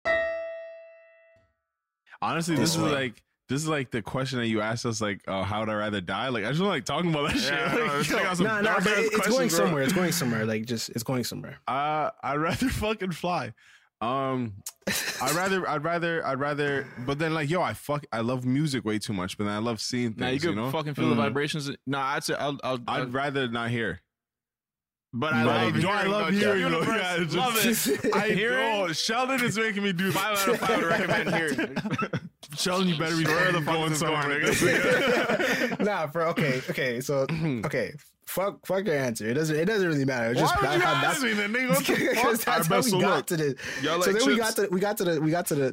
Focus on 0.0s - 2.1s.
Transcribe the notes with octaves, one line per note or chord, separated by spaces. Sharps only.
E5 A#6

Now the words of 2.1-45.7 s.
honestly, this is Oh. like this is like the question that you asked us, like, oh, how would I rather die? Like, I just like talking about that shit. I Like, know, it's I got some No, no, but it's questions, going bro. somewhere. It's going somewhere. Like just, it's going somewhere. Uh, I'd rather fucking fly. Um, I'd rather, I'd rather, I'd rather. But then, like, yo, I fuck, I love music way too much. But then I love seeing things. now you could know? fucking feel the vibrations. No, I'd say I'll. I'll, I'll I'd rather not hear. But I No, love do hearing. I love though. hearing? Universe. Yeah, it's love it. I Hearing? Oh, Sheldon is making me do Five out of five would recommend hearing. Sheldon, you better be Where the fuck going is this going, somewhere. nigga? nigga. nah, bro. Okay, okay. So, okay. Fuck, fuck your answer. It doesn't. It doesn't really matter. It's just Why would you how- ask me then, nigga? Because that's Alright, how we so got look. to the. Y'all so like then we got to we got to the we got to the